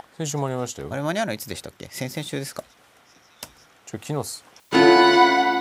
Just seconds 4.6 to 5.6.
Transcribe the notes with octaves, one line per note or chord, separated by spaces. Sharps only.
A3 C#4 F4 F#5 B5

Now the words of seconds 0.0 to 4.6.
先週もありましたよ。あれ間に合うのいつでしたっけ？先々週ですか？昨日っす。